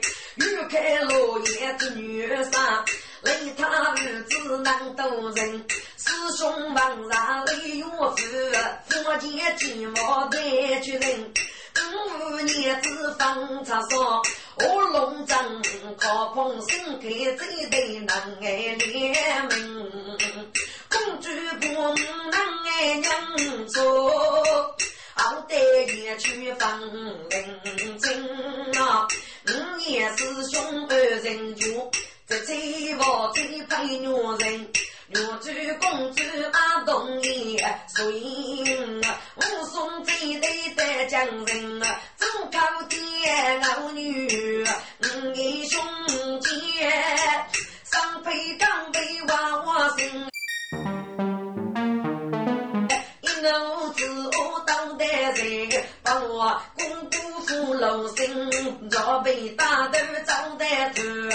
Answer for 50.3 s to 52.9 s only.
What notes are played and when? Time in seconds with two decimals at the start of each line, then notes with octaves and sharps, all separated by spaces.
50.34 D7
50.48 A#6
50.72 D#2
50.85 G3
51.19 G3
51.56 A2
51.75 A#3
52.04 D#3
52.33 A3
52.46 B3
52.74 G#3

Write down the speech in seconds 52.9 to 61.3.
一脑子我当得人，把我公姑父老生，早被大头长得头，